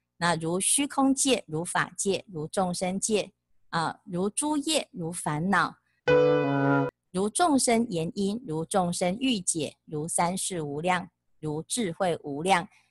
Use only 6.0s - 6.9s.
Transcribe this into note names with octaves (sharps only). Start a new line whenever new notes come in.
D3 B4
C#3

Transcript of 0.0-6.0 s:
那如虚空界，如法界，如众生界。啊，如诸业，如烦恼，